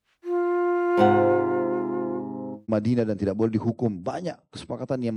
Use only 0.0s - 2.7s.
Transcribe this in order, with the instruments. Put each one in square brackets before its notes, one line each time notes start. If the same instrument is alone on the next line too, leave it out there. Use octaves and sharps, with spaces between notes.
[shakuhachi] F4
[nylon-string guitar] G#2 C3 F#5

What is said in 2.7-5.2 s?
Madinah dan tidak boleh dihukum. Banyak kesepakatan yang